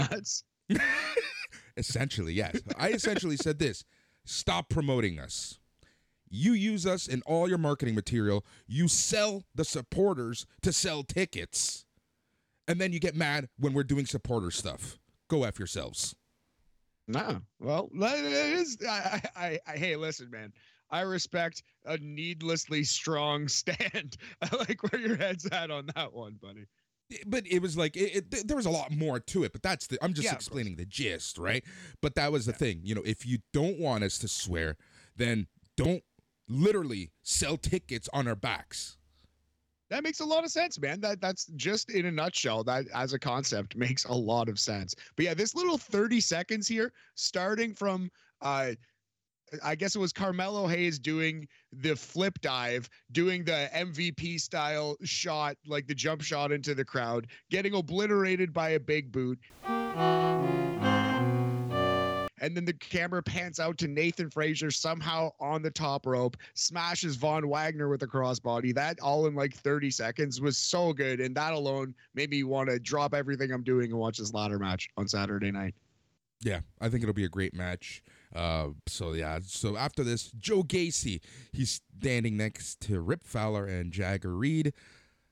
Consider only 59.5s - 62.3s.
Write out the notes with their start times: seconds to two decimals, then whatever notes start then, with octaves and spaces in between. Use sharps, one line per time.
59.64 A#3 G4
59.95 E3 F#4
60.36 C#3 F4
60.78 G#2 C4 C5
61.15 B2
61.70 F#2 D5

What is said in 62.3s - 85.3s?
And then the camera pans out to Nathan Frazer somehow on the top rope, smashes Von Wagner with a crossbody. That all in like 30 seconds was so good. And that alone made me want to drop everything I'm doing and watch this ladder match on Saturday night. Yeah, I think it'll be a great match. Uh, so yeah, so after this, Joe Gacy, he's standing next to Rip Fowler and Jagger Reed.